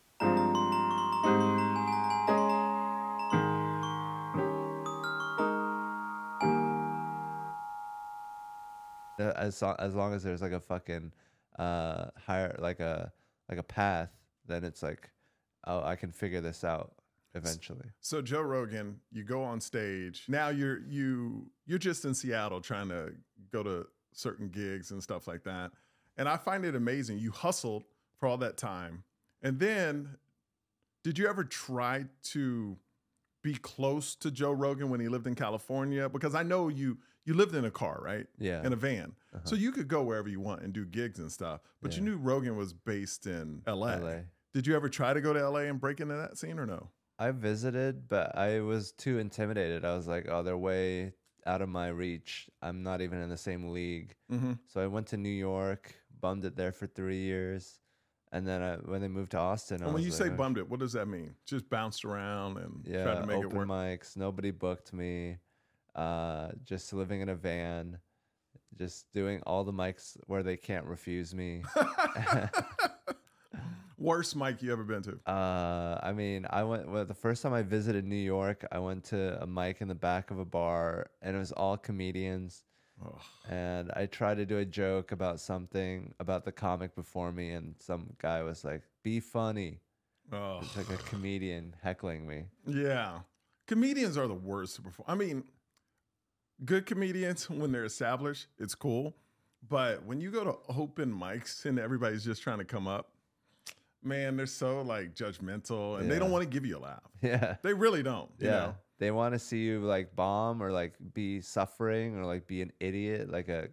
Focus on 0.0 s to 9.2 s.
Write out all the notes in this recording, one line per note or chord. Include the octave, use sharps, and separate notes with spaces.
G2 F3 G#3 C4 F4 A#5
A#5
C6
A#5
C#6
C6
A#5
G#2 G3 C4 D#4 C6
C6
A#5
G#5
G#5
A#5
A#5
G#5
G#3 C#4 G#4 D#5 A#5
C6
A#5
A#5
G#2 D#3 G#3 C6
C#6
D#3 G3 C#4 G4
D#6
F6
C#6
G#3 D#4 A#4 A#5
D#3 G3 A#3 G#5